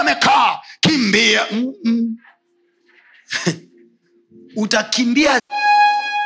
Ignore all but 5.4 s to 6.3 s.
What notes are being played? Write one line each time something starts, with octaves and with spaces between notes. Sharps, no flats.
G#5